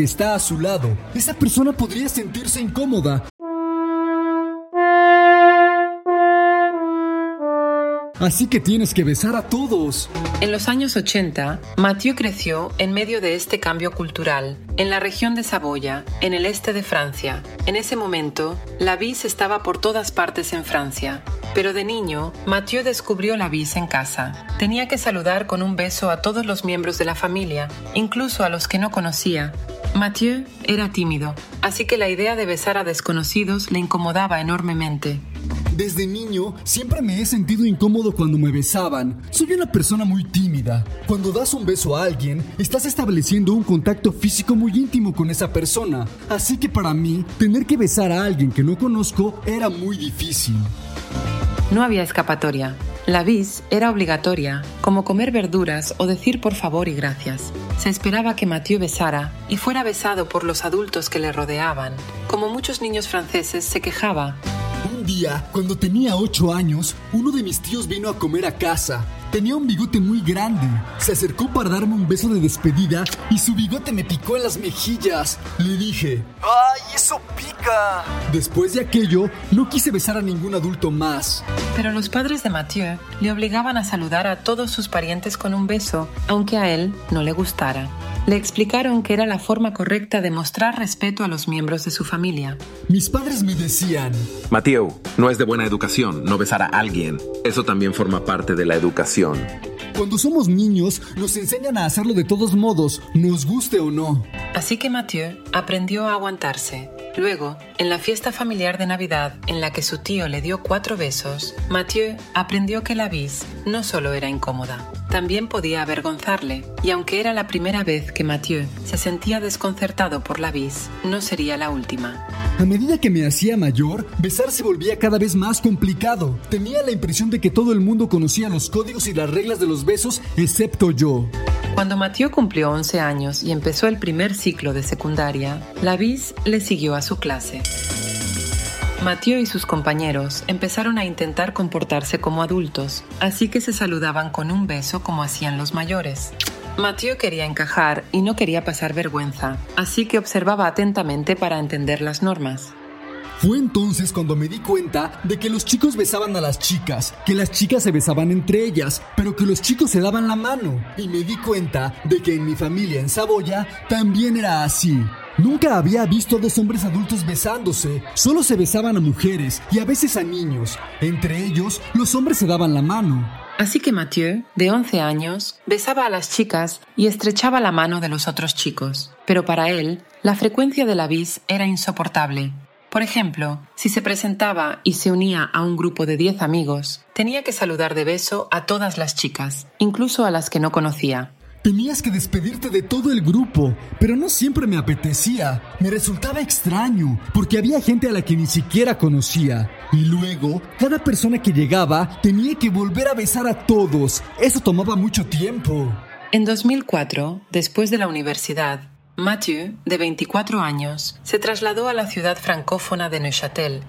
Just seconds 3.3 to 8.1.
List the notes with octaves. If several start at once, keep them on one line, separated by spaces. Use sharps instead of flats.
E4
F4
F4
E4
D4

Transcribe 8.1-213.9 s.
así que tienes que besar a todos. En los años 80, Mathieu creció en medio de este cambio cultural, en la región de Saboya, en el este de Francia. En ese momento, la vis estaba por todas partes en Francia. Pero de niño, Mathieu descubrió la vis en casa. Tenía que saludar con un beso a todos los miembros de la familia, incluso a los que no conocía. Mathieu era tímido, así que la idea de besar a desconocidos le incomodaba enormemente. Desde niño siempre me he sentido incómodo cuando me besaban. Soy una persona muy tímida. Cuando das un beso a alguien, estás estableciendo un contacto físico muy íntimo con esa persona. Así que para mí, tener que besar a alguien que no conozco era muy difícil. No había escapatoria. La bis era obligatoria, como comer verduras o decir por favor y gracias. Se esperaba que Mathieu besara y fuera besado por los adultos que le rodeaban. Como muchos niños franceses, se quejaba. Un día, cuando tenía ocho años, uno de mis tíos vino a comer a casa. Tenía un bigote muy grande. Se acercó para darme un beso de despedida y su bigote me picó en las mejillas. Le dije, ¡ay, eso pica! Después de aquello, no quise besar a ningún adulto más. Pero los padres de Mathieu le obligaban a saludar a todos sus parientes con un beso, aunque a él no le gustara. Le explicaron que era la forma correcta de mostrar respeto a los miembros de su familia. Mis padres me decían, Mathieu, no es de buena educación no besar a alguien. Eso también forma parte de la educación. Cuando somos niños, nos enseñan a hacerlo de todos modos, nos guste o no. Así que Mathieu aprendió a aguantarse. Luego, en la fiesta familiar de Navidad en la que su tío le dio cuatro besos, Mathieu aprendió que la bis no solo era incómoda, también podía avergonzarle, y aunque era la primera vez que Mathieu se sentía desconcertado por la bis, no sería la última. A medida que me hacía mayor, besar se volvía cada vez más complicado. Tenía la impresión de que todo el mundo conocía los códigos y las reglas de los besos, excepto yo. Cuando Mathieu cumplió 11 años y empezó el primer ciclo de secundaria, la bis le siguió a su clase. Mathieu y sus compañeros empezaron a intentar comportarse como adultos, así que se saludaban con un beso como hacían los mayores. Mathieu quería encajar y no quería pasar vergüenza, así que observaba atentamente para entender las normas. Fue entonces cuando me di cuenta de que los chicos besaban a las chicas, que las chicas se besaban entre ellas, pero que los chicos se daban la mano. Y me di cuenta de que en mi familia en Saboya también era así. Nunca había visto dos hombres adultos besándose, solo se besaban a mujeres y a veces a niños. Entre ellos, los hombres se daban la mano. Así que Mathieu, de 11 años, besaba a las chicas y estrechaba la mano de los otros chicos. Pero para él, la frecuencia de la bis era insoportable. Por ejemplo, si se presentaba y se unía a un grupo de 10 amigos, tenía que saludar de beso a todas las chicas, incluso a las que no conocía. Tenías que despedirte de todo el grupo, pero no siempre me apetecía. Me resultaba extraño, porque había gente a la que ni siquiera conocía. Y luego, cada persona que llegaba tenía que volver a besar a todos. Eso tomaba mucho tiempo. En 2004, después de la universidad, Mathieu, de 24 años, se trasladó a la ciudad francófona de Neuchâtel,